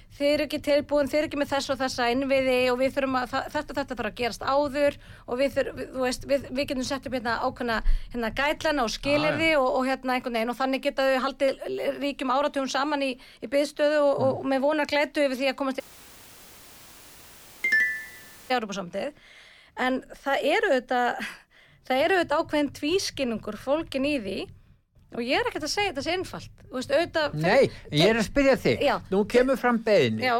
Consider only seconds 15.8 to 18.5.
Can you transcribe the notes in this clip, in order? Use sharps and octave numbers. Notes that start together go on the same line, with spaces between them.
C7
A6
B6